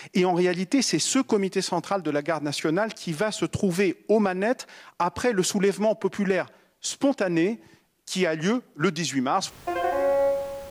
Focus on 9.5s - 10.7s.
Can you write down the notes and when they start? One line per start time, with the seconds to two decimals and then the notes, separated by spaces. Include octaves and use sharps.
9.67 F4
9.75 C5
9.83 F#4
9.92 C#4